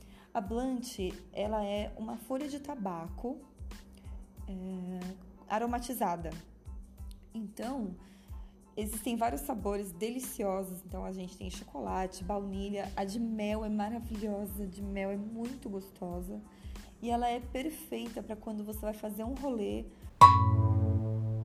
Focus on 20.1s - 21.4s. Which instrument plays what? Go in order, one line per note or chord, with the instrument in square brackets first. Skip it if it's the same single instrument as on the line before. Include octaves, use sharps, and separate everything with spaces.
[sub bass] F#2 [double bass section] A2 [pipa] B5 [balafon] C#6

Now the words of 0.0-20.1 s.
A Blunt, ela é uma folha de tabaco é, aromatizada. Então, existem vários sabores deliciosos. Então, a gente tem chocolate, baunilha, a de mel é maravilhosa, a de mel é muito gostosa. e ela é perfeita para quando você vai fazer um rolê